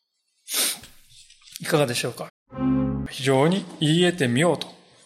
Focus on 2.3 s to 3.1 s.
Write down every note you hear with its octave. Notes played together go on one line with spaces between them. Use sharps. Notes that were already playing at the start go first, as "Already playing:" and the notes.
C#2 C#3 C4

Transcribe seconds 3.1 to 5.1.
非常に言い得てみようと